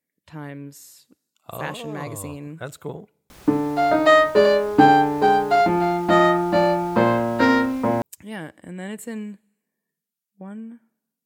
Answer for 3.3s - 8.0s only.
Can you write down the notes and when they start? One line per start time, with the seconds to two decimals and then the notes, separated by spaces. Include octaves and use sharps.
3.48 D3
3.77 F5
3.91 D#4
4.06 D#5
4.35 G#3 D5
4.78 D3 G5
5.22 G#3 G5
5.51 F5
5.66 F3
5.81 F5
6.09 F3 D#5
6.52 F3 D5
6.96 A#2 C5
7.40 C4 A#4
7.83 A#2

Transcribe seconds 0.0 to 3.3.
Times fashion Oh, magazine. That's cool.